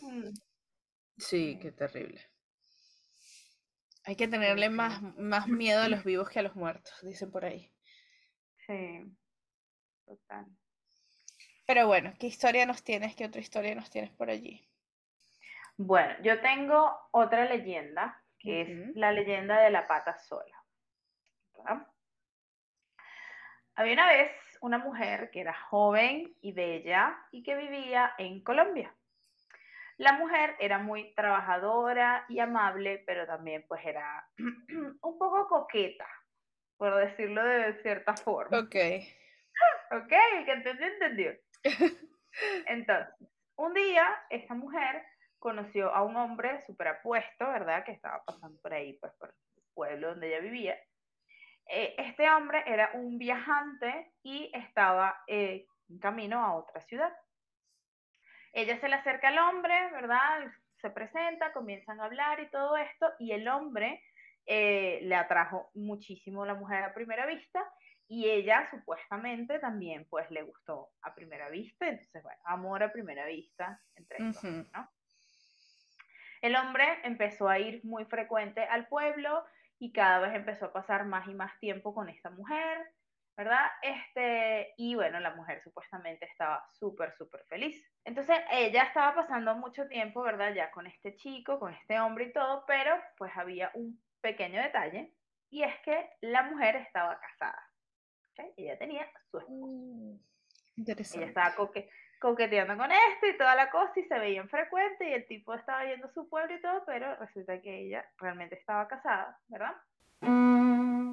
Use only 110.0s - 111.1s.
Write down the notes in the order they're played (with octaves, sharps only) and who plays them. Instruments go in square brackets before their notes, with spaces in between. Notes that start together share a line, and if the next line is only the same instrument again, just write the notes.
[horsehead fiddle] B3